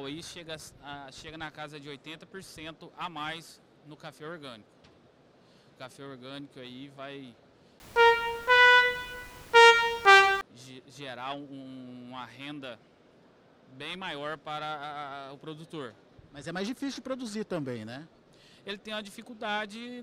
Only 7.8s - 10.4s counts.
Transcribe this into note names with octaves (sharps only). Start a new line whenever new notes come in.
A#4
B4
A#4
G4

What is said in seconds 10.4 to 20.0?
gerar um, uma renda bem maior para a, o produtor. Mas é mais difícil de produzir também, né? Ele tem uma dificuldade